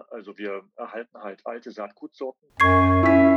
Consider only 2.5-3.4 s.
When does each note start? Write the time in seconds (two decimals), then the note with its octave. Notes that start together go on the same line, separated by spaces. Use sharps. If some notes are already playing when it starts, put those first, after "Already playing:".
2.60 F#2 C#6 G#6 C7
3.03 C#4 E4 B6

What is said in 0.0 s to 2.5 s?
also wir erhalten halt alte Saatgutsorten,